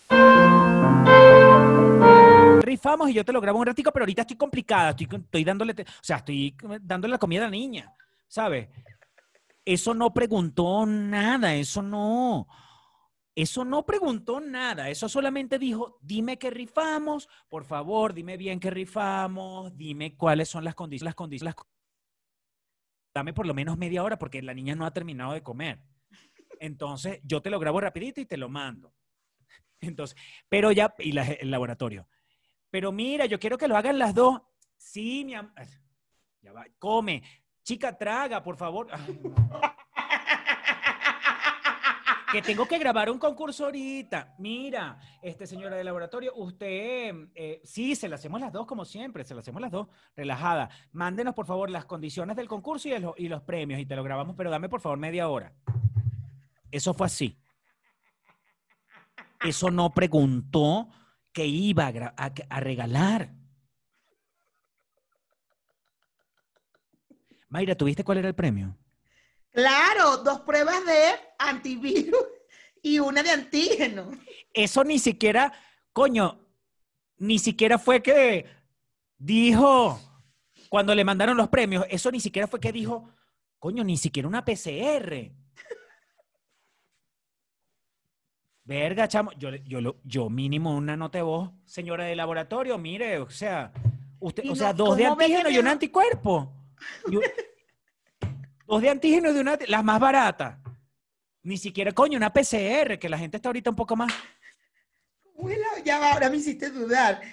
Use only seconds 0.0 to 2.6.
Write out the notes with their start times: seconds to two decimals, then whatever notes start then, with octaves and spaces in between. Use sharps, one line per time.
0.11 A#3 C5
0.35 F3
0.59 A#3
0.82 C3
1.06 A4 C5
1.30 A3
1.54 D4
1.78 A3
2.02 G3 A#4
2.26 G2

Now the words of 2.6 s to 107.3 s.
rifamos y yo te lo grabo un ratico, pero ahorita estoy complicada, estoy, estoy dándole, o sea, estoy dándole la comida a la niña, ¿sabes? Eso no preguntó nada, eso no, eso no preguntó nada, eso solamente dijo, dime qué rifamos, por favor, dime bien qué rifamos, dime cuáles son las condiciones, las condiciones, las dame por lo menos media hora porque la niña no ha terminado de comer. Entonces, yo te lo grabo rapidito y te lo mando. Entonces, pero ya, y el laboratorio. Pero mira, yo quiero que lo hagan las dos. Sí, mi am- Ya va, come. Chica, traga, por favor. Que tengo que grabar un concurso ahorita. Mira, este señora del laboratorio, usted, eh, sí, se la hacemos las dos como siempre, se la hacemos las dos, relajada. Mándenos, por favor, las condiciones del concurso y, los premios y te lo grabamos, pero dame, por favor, media hora. Eso fue así. Eso no preguntó que iba a- a regalar. Mayra, ¿tuviste cuál era el premio? Claro, dos pruebas de antivirus y una de antígeno. Eso ni siquiera, coño, ni siquiera fue que dijo, cuando le mandaron los premios, eso ni siquiera fue que dijo, coño, ni siquiera una PCR. Verga, chamo, yo, yo, yo mínimo una nota de voz, señora de laboratorio, mire, o sea, usted, o sea, dos de ¿cómo ve que antígeno y un anticuerpo. Dos de antígeno y de una, las más baratas. Ni siquiera, coño, una PCR, que la gente está ahorita un poco más. Bueno, ya va, ahora me hiciste dudar.